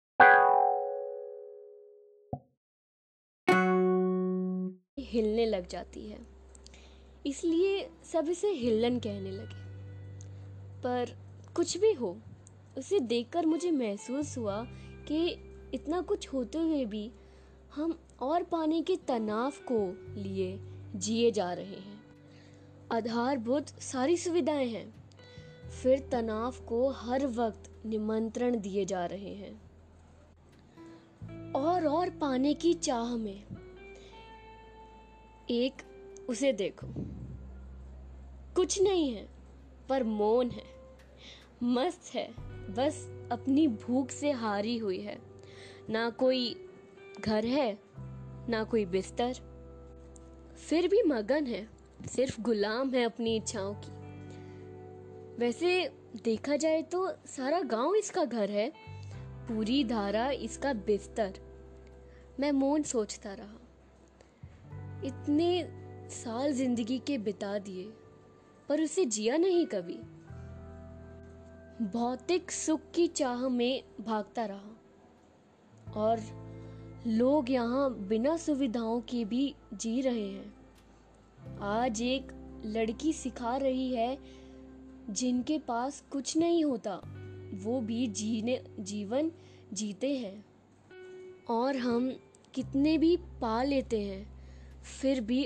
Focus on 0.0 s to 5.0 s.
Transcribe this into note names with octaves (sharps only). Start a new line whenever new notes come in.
G#4 B4 C#5 F#5 G5
F#3 F#4